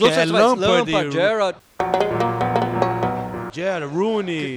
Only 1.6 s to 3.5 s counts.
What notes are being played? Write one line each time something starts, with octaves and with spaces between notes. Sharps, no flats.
A#1 F#3
F#3
G#3
A#2 F#3
A#3
A#1 B3
A#3
B3
A#2 F#3
C#4
B1 B3
A#2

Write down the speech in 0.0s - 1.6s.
outros É Lampard, Lampard, Gerrard.